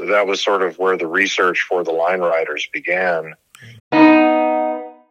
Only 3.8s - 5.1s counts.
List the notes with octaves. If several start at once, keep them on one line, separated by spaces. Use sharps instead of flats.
B3 D#4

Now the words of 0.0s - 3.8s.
That was sort of where the research for the line riders began.